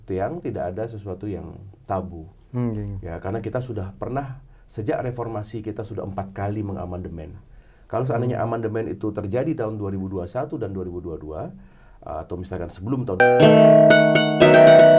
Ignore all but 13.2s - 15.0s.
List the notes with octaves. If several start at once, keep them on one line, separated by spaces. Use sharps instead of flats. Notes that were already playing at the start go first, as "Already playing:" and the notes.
Already playing: B2 G5
D#3 A3
F#5
F#5
D#3 F#3 B3 E5
G5
F#5
F#5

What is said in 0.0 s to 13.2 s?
Tiang tidak ada sesuatu yang tabu. Hmm, iya. Ya, karena kita sudah pernah sejak reformasi kita sudah empat kali mengamandemen. Kalau seandainya amandemen itu terjadi tahun 2021 dan 2022 atau misalkan sebelum tahun